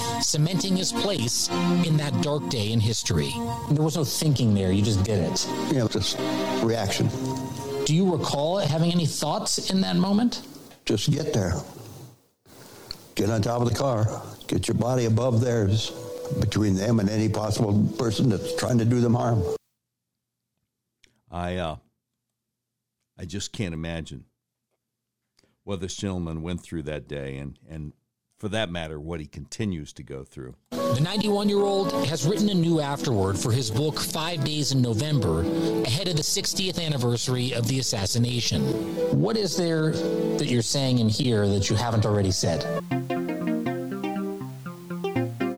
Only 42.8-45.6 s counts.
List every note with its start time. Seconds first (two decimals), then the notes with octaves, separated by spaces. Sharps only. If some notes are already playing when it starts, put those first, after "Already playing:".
Already playing: F3
42.91 C3 C4 F4
43.10 C4 F4
43.16 F3
43.28 A#3 D#4
43.41 F3
43.47 A#3 D#4
43.66 C3 C4 F4
43.91 G3
44.03 D#4 G4
44.16 G3
44.41 C3
44.66 F3
44.90 F3
45.04 G4
45.15 A#2 C4 F4
45.40 G3 C4 F4